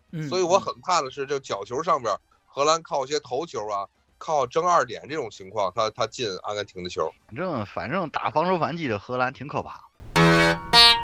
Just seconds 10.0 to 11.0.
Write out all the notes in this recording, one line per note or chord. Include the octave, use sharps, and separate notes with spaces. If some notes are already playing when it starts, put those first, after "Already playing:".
E2
A#3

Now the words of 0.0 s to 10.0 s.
嗯，所以我很怕的是，这角球上边，荷兰靠一些头球啊，靠争二点这种情况，他他进阿根廷的球。反正反正打防守反击的荷兰挺可怕，